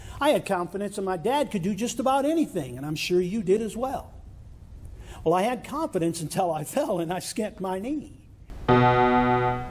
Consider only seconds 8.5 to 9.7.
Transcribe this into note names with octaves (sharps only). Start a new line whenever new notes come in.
B2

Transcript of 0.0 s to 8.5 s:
I had confidence that my dad could do just about anything, and I'm sure you did as well. Well, I had confidence until I fell and I skinned my knee.